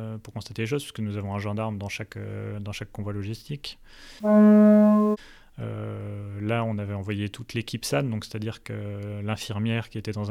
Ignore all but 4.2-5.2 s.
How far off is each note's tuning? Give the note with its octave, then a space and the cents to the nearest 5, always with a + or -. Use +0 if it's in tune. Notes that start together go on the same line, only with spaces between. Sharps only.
G#3 +25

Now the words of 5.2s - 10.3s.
Euh, là, on avait envoyé toute l'équipe SAN, donc c'est-à-dire que l'infirmière qui était dans